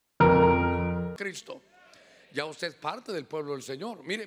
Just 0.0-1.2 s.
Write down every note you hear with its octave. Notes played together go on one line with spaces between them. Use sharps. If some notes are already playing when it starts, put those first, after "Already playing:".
F2 A#4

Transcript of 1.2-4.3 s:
Cristo? Ya usted es parte del pueblo del Señor. Mire,